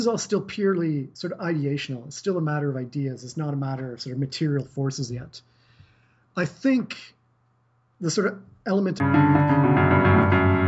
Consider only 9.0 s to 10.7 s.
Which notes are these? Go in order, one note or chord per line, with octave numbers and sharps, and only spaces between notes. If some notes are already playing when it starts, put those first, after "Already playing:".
Already playing: G2 C#3
D3
D3
C#3
B2
F#2
G2
F#2
A2
G2
F#2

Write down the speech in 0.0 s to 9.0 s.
is all still purely sort of ideational. It's still a matter of ideas. It's not a matter of sort of material forces yet. I think the sort of element